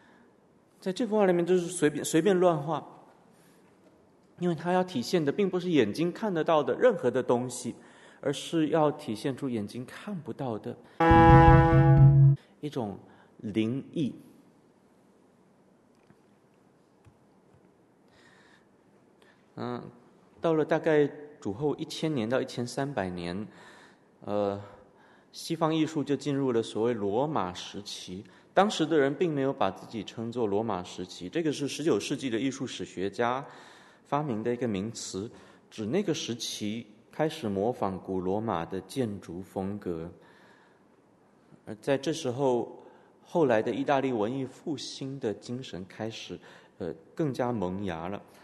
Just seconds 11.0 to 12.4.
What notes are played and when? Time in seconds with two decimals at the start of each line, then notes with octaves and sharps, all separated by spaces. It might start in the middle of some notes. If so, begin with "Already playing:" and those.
Already playing: E3
11.10 A#2
11.28 C#3
11.47 D#3
11.72 C#3
11.97 C#3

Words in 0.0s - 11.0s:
在这幅画里面，就是随便随便乱画，因为它要体现的并不是眼睛看得到的任何的东西，而是要体现出眼睛看不到的